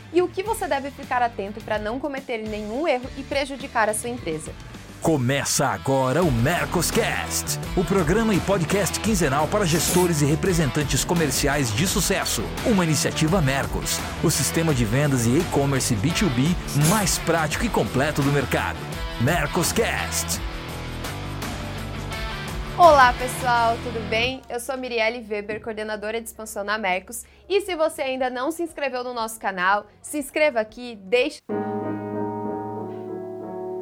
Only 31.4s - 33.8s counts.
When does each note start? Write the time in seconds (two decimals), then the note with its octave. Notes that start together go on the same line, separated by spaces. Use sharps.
31.49 A2 G#3 D#4
31.81 A2 G#3 D#4
32.13 A2 G#3 D#4
32.45 A2 G#3 D#4
32.76 F#3 A3 E4
33.08 F#3 A3 E4
33.40 F#3 A3 E4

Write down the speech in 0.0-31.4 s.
e o que você deve ficar atento para não cometer nenhum erro e prejudicar a sua empresa. Começa agora o Mercoscast, o programa e podcast quinzenal para gestores e representantes comerciais de sucesso. Uma iniciativa Mercos, o sistema de vendas e e-commerce B2B mais prático e completo do mercado. Mercoscast. Olá pessoal, tudo bem? Eu sou Mirielle Weber, coordenadora de expansão na Mercos. E se você ainda não se inscreveu no nosso canal, se inscreva aqui, deixe